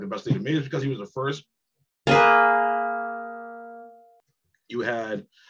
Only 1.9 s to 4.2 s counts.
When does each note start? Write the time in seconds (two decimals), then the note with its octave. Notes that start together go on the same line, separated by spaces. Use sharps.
2.07 A#3 G#4 B4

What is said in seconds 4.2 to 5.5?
You had